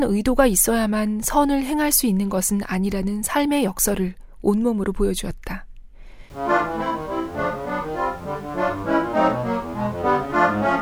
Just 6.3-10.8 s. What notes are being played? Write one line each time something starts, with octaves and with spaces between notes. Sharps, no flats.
C#3
E3 A3 D4 F4
E3
A3 C4 E4
D#3
G3 C4 E4
F2
C#3 F3 A3 D4
C#3
F#3 B3 D4
D#3
G3 C4 F4
F2
D3 G3
D3
F#3 A3 D4 F4
G2
E3 G#3 C#4 E4
A#2
F#3 A3 C4 D#4
B2
F#3 A#3
E2
B2 G#3
F2
D3 G3 B3
C#3
F3 A3 D4 F4
G#2
F3 A3 C#4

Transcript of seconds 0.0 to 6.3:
의도가 있어야만 선을 행할 수 있는 것은 아니라는 삶의 역설을 온몸으로 보여주었다.